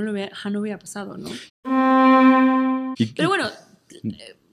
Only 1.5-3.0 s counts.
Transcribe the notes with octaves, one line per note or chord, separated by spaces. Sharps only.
C4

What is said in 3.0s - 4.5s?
Pero bueno, eh,